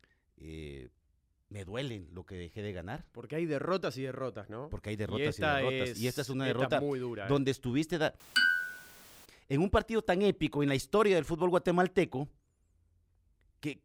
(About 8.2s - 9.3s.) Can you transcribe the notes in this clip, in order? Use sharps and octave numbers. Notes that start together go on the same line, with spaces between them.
F#6 G6 F#7